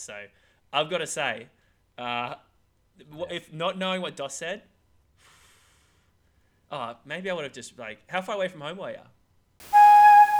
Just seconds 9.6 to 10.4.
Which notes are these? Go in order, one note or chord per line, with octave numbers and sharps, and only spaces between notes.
G#5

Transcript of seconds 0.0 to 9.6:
So I've got to say, uh, if not knowing what Dos said, oh, maybe I would have just like. How far away from home were you?